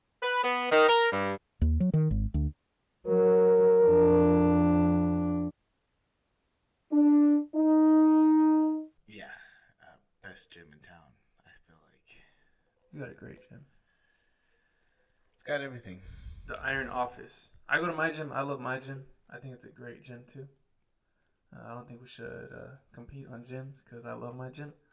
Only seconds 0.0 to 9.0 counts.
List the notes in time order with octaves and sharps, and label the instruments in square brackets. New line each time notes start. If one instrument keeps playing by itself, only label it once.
[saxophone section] B4
B3
D#3
A#4
G2
[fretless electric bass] D#2
F#3
D#3
G#1
D2
[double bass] F#3 [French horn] A#4
[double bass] F2 D4
[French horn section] D4
D#4